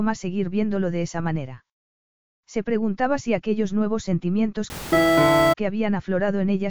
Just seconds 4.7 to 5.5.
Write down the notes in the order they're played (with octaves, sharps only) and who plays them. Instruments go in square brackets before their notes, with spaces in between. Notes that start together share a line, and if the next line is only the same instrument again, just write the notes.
[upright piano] E3 [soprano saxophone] E5
[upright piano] D3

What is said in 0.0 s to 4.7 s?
más seguir viéndolo de esa manera. Se preguntaba si aquellos nuevos sentimientos